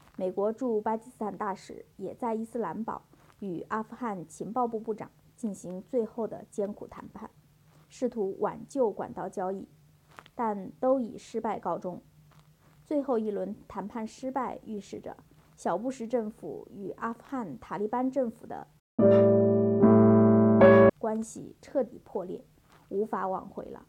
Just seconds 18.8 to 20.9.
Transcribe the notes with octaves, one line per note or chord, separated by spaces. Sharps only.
A2 G3 D5
A2 G3
A2 G3 C#5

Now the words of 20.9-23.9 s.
关系彻底破裂，无法挽回了。